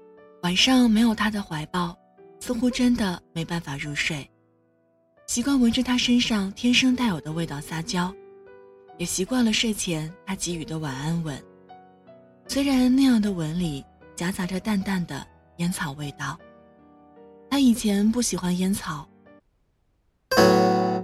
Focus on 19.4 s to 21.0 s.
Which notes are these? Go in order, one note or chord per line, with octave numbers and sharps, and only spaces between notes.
C5
A2 F#3 B3 C#5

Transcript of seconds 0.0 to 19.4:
：“晚上没有他的怀抱，似乎真的没办法入睡。”习惯闻着他身上天生带有的味道撒娇，也习惯了睡前他给予的晚安吻。虽然那样的吻里夹杂着淡淡的烟草味道。他以前不喜欢烟草，